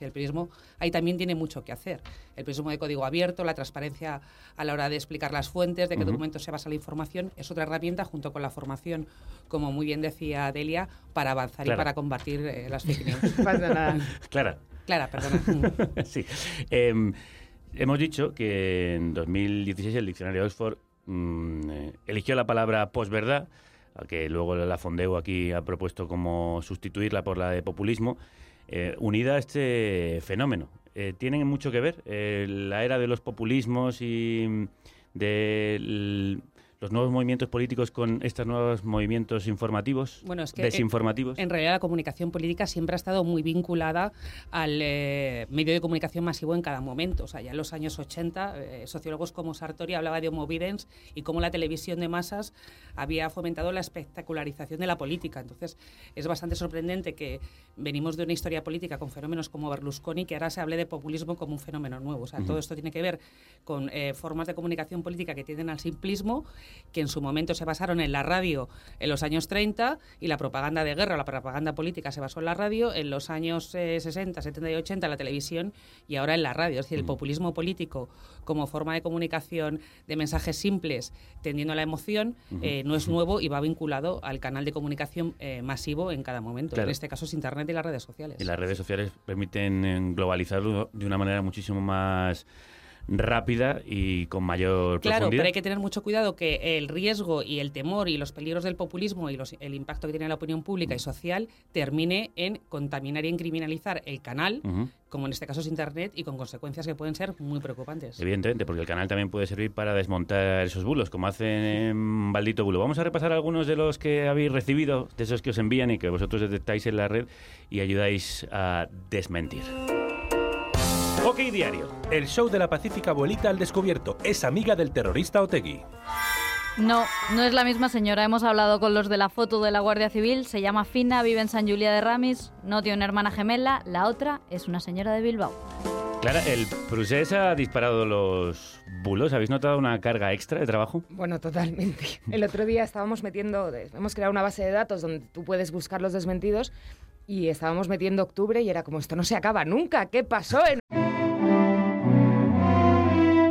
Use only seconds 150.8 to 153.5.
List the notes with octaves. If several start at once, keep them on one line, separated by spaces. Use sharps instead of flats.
A2 C3 E4
G3 G#3 D4 E4 G4
B2 F#3 A3 B3 C#4
F#2 B3 C4 F4
E4